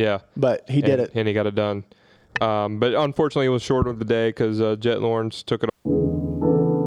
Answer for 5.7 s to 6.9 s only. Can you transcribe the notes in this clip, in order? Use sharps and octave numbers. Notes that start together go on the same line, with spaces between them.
E2 D3 G#3 C#4 G#4
C#3 E3 B3 D4 A4